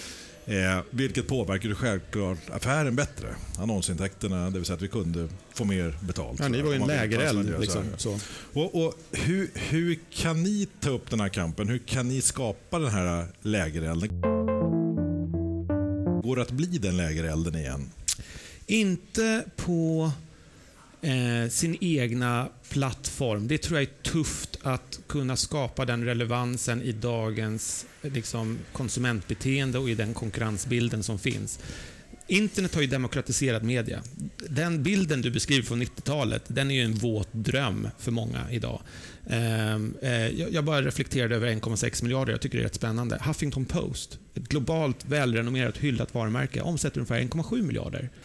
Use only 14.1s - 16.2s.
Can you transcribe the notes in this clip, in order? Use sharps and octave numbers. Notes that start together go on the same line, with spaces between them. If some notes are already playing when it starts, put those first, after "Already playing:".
Already playing: F2
A3 C5
C5
E3
E4
F2 D4
F2 E4
G2 D4
F3